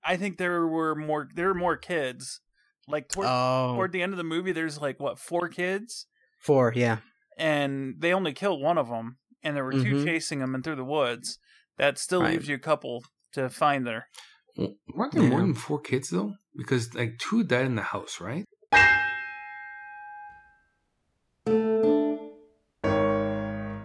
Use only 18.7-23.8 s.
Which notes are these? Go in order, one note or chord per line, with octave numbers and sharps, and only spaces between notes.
G#5 G6 A#6 C7 E7
A3
D4
G#1 D#3 C#5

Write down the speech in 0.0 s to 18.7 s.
I think there were more. There were more kids. Like toward, Oh. toward the end of the movie, there's like what four kids, Four, yeah. and they only kill one of them, and there were 2 Mhm. chasing them and through the woods. That still Right. leaves you a couple to find there. Weren't there more than four kids, though? Because, like, two died in the house, right?